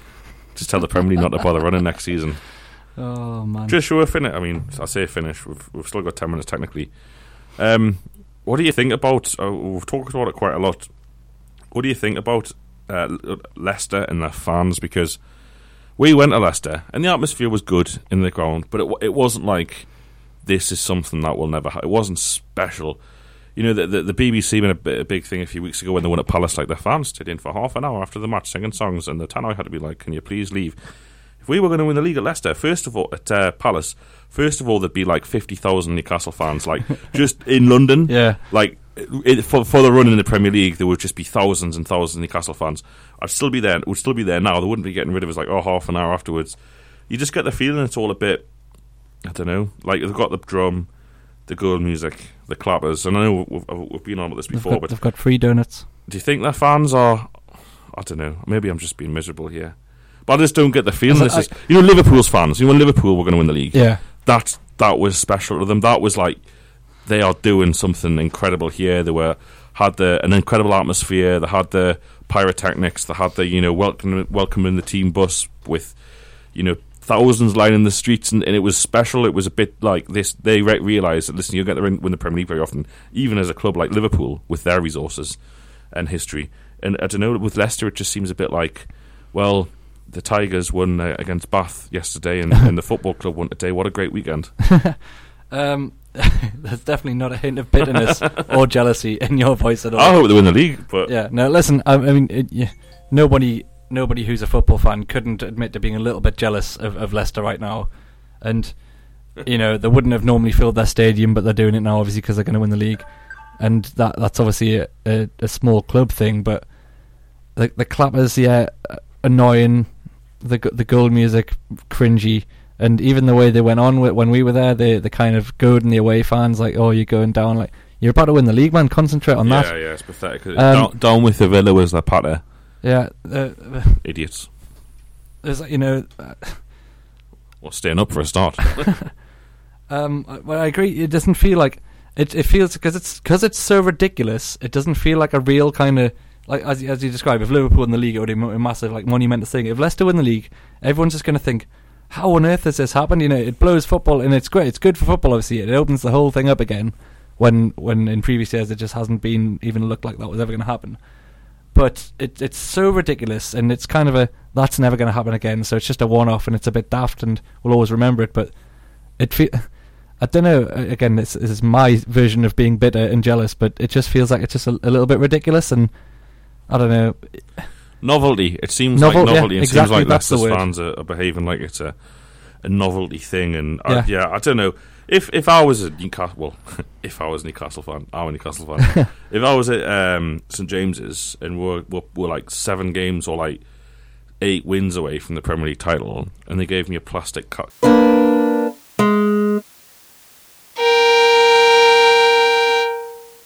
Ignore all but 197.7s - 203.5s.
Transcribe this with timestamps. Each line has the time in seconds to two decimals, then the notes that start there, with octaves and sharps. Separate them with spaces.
197.83 A#3 D4 B4
198.99 G#3
200.79 A#4 G5